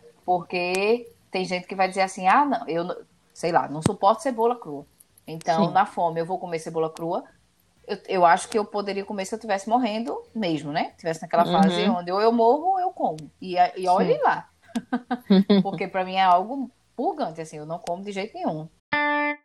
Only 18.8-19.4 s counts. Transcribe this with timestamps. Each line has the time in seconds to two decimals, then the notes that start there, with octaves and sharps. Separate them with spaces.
18.93 D4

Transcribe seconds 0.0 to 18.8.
Porque tem gente que vai dizer assim: ah, não, eu sei lá, não suporto cebola crua. Então, Sim. na fome, eu vou comer cebola crua. Eu, eu, acho que eu poderia comer se eu estivesse morrendo mesmo, né? Tivesse naquela uhum. fase onde ou eu morro ou eu como. E, e olhe Sim. lá. Porque para mim é algo purgante, assim, eu não como de jeito nenhum.